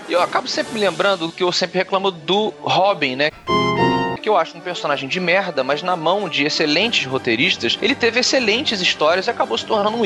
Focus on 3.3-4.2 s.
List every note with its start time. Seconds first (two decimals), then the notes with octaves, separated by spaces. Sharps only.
3.48 C3 F3 G#3 C6
3.78 C#3 F#3 C4 F4 A#4 A#5